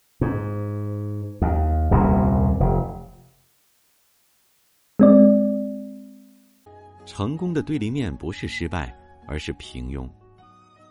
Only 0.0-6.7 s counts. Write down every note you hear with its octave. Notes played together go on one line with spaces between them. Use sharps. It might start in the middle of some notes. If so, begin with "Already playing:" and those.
G#2
D#2
D#1 C2 F#2 A#2
F1
G#3 C4 D5